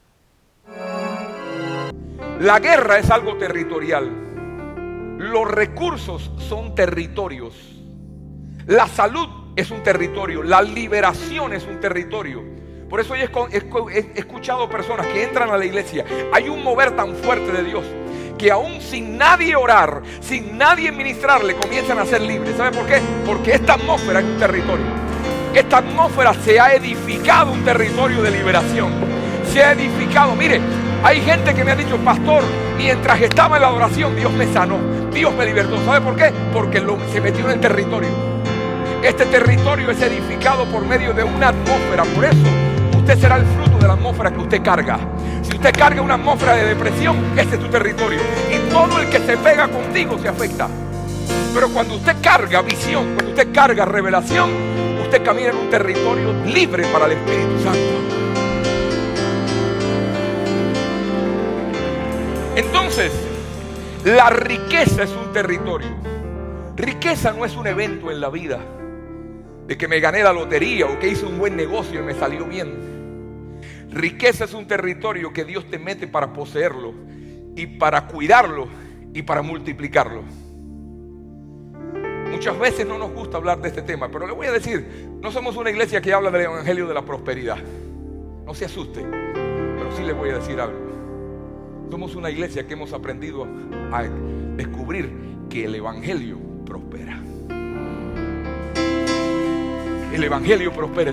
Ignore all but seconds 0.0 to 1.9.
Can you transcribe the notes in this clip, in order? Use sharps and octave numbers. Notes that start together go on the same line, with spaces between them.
F#3 G#3 A3 C#5 E6 D7
C#3 E3 C5 B5 F6